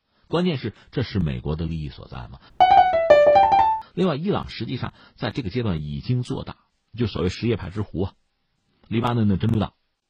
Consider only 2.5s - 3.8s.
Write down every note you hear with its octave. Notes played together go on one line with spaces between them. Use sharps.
F#5
G5
F#5
E5
D5
D5
G5
A5
G5
A5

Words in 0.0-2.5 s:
关键是这是美国的利益所在嘛。